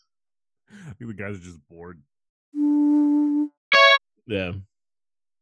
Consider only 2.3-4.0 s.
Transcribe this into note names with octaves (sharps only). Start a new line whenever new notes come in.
D4
C#5 E5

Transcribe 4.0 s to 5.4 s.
yeah.